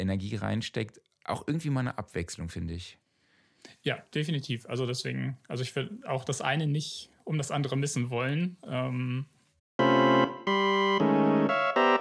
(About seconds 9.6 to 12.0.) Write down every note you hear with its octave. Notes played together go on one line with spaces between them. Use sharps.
C3 A3 C#4 F4 C5 B5
G3 B5 C6
D#3 G#3 A3 C#4
C#5 E5 F5
B3 G4 C5 D5 E5 A#5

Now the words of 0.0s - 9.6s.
Energie reinsteckt, auch irgendwie mal eine Abwechslung, finde ich. Ja, definitiv. Also deswegen, also ich will auch das eine nicht um das andere missen wollen. Ähm,